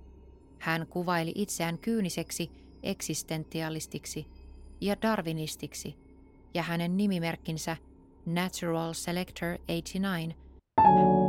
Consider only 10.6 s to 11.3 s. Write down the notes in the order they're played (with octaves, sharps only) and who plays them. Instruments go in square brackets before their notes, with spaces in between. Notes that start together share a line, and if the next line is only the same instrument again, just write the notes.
[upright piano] A5
[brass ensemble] D#2 D3 F#3 [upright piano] G#5